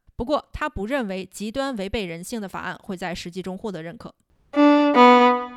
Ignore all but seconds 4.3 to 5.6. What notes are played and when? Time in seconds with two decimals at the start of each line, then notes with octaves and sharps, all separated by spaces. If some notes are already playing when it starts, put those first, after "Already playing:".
4.54 D4
4.95 B3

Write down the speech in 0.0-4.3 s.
不过，他不认为极端违背人性的法案会在实际中获得认可。